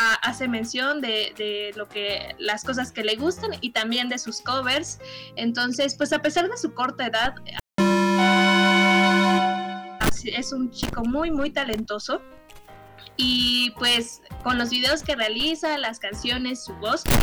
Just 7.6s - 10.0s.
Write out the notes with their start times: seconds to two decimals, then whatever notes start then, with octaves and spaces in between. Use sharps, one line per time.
7.78 G3 F4
8.18 F#5